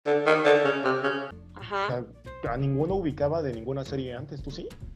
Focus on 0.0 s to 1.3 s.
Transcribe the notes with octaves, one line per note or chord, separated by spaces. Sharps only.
D3
D#3
D3
C#3
C3
C#3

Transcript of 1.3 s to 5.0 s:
o Ajá. sea, a ninguno ubicaba de ninguna serie antes, ¿tú sí?